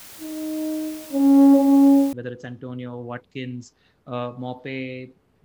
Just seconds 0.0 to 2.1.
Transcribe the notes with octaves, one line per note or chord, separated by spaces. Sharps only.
D#4
C#4
C#4